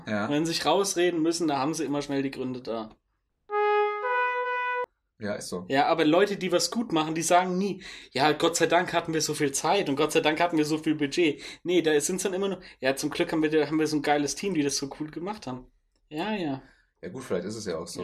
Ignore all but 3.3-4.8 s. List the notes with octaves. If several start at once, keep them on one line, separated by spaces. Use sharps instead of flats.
G#4
B4
B4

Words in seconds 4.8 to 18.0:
ja ist so. Ja, aber Leute, die was gut machen, die sagen nie, ja, Gott sei Dank hatten wir so viel Zeit und Gott sei Dank hatten wir so viel Budget. Nee, da sind dann immer nur, ja, zum Glück haben wir, haben wir so ein geiles Team, die das so cool gemacht haben. Ja, ja. Ja gut, vielleicht ist es ja auch so.